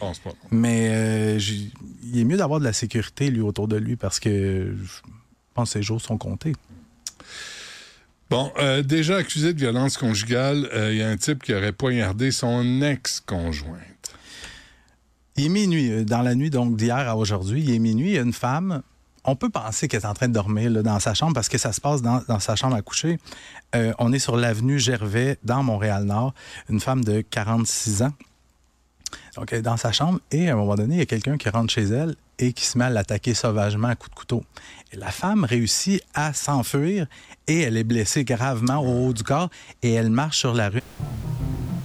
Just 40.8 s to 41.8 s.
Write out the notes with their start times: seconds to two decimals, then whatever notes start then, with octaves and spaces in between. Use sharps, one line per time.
41.00 A#2 D3 A3
41.12 D#1
41.23 B2 D#3
41.38 G#1 F2 C3 D#3
41.53 A1 F2 G#2 B2
41.68 C3 E3 F3